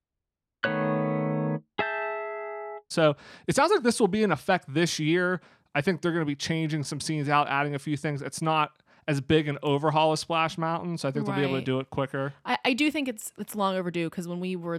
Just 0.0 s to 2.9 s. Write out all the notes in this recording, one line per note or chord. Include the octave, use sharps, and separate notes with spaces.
D#3 A3 B3 C#5 F#6
G#4 E5 A5 G6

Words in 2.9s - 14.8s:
So it sounds like this will be in effect this year. I think they're going to be changing some scenes out adding a few things. It's not as big an overhaul as splash mountain so i think they'll be able to Right. do it quicker I, I do think it's it's long overdue because when we were